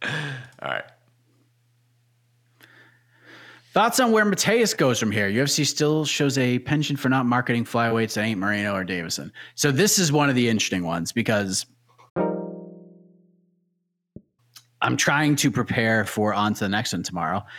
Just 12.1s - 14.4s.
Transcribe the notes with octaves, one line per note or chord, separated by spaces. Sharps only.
F3 G3 D#4 A#4